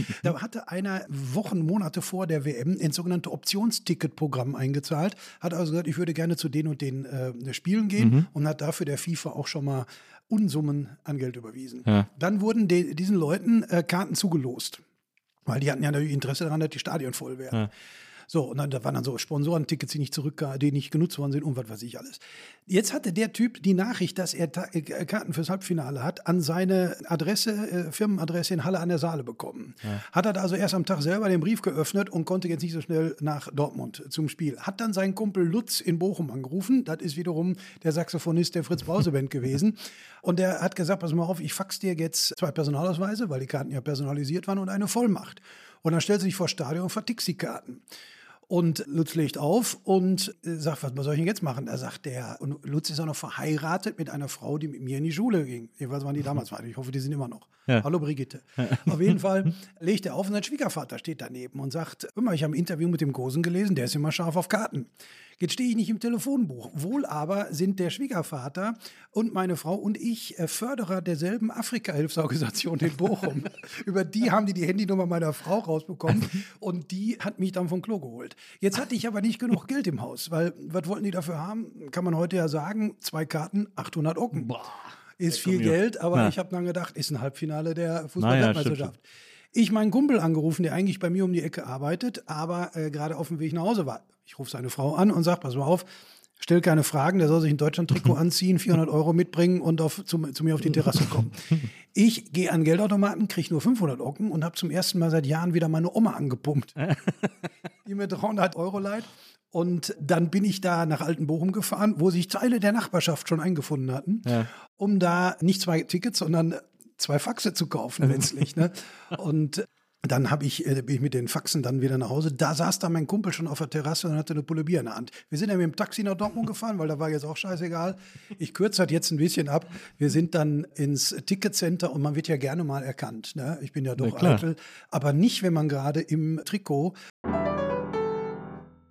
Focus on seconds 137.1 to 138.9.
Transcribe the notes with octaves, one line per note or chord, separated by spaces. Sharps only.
E1 E2 D3 G3
E5
D5
C#5
B4
A4